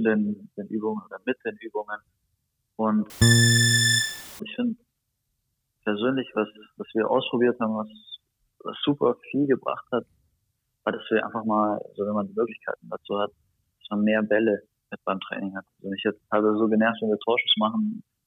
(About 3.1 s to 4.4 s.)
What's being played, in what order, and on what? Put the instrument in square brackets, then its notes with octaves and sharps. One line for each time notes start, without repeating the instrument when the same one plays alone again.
[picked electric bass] A#2 [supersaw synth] A6